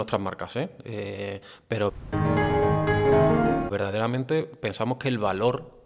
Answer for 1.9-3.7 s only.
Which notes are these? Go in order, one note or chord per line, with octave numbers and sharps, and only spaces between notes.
G#2 D#3
A#2
A#2 G#4
A#2
G#2 D#3
G#2 G#4
C#3
C3 D#3
A#3
F4
C#4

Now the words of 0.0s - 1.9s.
nuestras marcas, ¿eh? Eh, pero